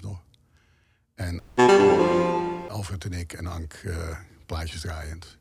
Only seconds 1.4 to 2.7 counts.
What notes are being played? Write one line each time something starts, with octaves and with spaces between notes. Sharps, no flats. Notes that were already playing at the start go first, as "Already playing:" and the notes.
B2
G3
G2
F2
F3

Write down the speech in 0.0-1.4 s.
nog. En